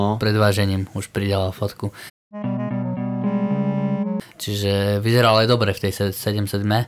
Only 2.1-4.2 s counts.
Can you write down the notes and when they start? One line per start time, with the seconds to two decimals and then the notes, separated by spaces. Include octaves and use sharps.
2.33 G#3
2.43 B2 G3
2.58 G#3
2.71 B2 G3
2.84 F#3
2.97 B2 G3
3.24 G3 G#3
3.50 C#3
3.77 G#3
4.05 F#3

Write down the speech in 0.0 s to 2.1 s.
no. pred vážením, už pridala fotku.